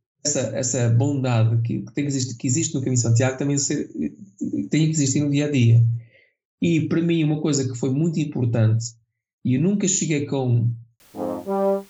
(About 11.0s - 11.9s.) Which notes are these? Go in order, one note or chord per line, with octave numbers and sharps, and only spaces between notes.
F2 G#2
G3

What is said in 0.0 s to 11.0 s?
essa, essa bondade que, que, existe, que existe no Caminho de Santiago também ser, tem que existir no dia a dia. E para mim, uma coisa que foi muito importante, e eu nunca cheguei com